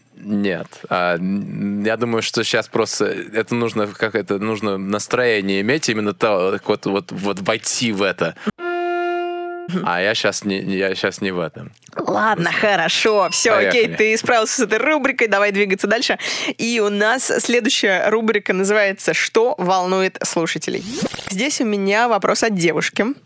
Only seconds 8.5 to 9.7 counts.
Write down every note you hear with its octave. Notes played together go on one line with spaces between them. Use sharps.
F4